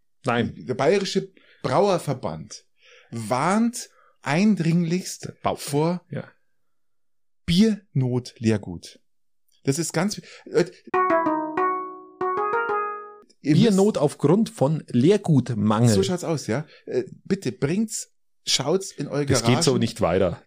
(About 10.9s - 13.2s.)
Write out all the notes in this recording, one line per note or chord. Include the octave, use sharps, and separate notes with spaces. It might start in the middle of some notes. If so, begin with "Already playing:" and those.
F#4
E4
D#4
F#4
F#4
G#4
A#4
G#4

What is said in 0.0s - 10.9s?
Nein. der Bayerische Brauerverband warnt eindringlichst Bau. vor Ja. Biernot-Leergut. Das ist ganz, Leute,